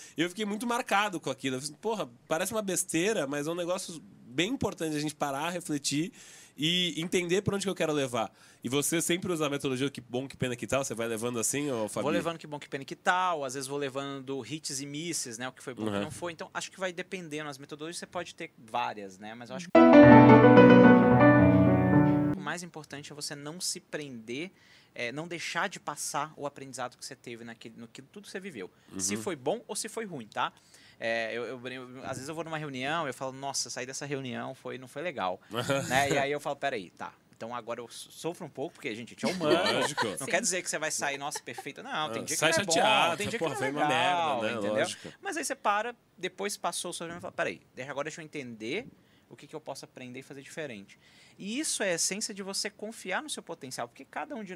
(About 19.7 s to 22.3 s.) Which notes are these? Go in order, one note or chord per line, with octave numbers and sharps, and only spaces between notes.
B3 E4 E5
D4 D5
B2
A3 A4
A3 D4 A4
B3 B4
F#3 B3 B4
B3 B4
A3 B3 B4
B3 B4
B2
D4 D5
F#2
F#3
D3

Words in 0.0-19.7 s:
E eu fiquei muito marcado com aquilo. Eu falei, porra, parece uma besteira, mas é um negócio bem importante a gente parar, refletir e entender para onde que eu quero levar. E você sempre usa a metodologia que bom, que pena, que tal? Você vai levando assim, ou Fabi? Vou levando que bom, que pena, que tal. Às vezes vou levando hits e misses, né? O que foi bom, o uhum. que não foi. Então, acho que vai dependendo. As metodologias você pode ter várias, né? Mas eu acho uhum.